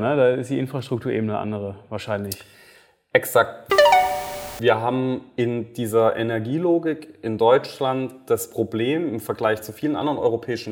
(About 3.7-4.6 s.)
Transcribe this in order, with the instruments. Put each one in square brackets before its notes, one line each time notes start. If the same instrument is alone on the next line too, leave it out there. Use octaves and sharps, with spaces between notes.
[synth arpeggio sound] G4
D5
A#5
F#5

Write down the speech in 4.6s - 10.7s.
Wir haben in dieser Energielogik in Deutschland das Problem im Vergleich zu vielen anderen europäischen